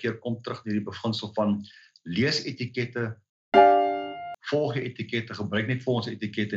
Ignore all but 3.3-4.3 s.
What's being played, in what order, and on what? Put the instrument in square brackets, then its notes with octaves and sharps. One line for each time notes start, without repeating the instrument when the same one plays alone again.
[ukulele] D4 G4 D5 G#5 [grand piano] F5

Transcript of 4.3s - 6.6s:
volg die etikette, gebruik net vir ons etikette